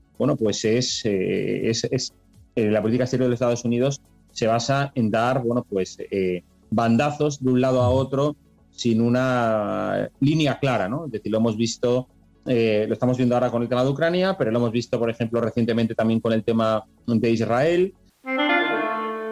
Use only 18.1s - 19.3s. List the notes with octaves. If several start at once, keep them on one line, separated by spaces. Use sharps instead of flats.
C4
D4
F4
D#3
A3